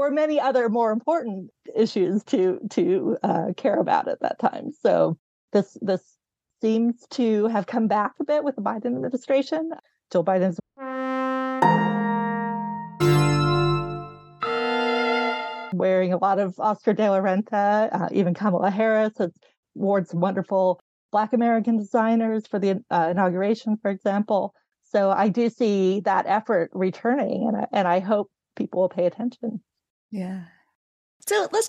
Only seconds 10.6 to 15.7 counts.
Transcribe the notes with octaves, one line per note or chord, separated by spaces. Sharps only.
C4
E3 G#3 A#3 A#5
G1 D3 F4 E6
B3 A#4 D#5 F5 A5 E6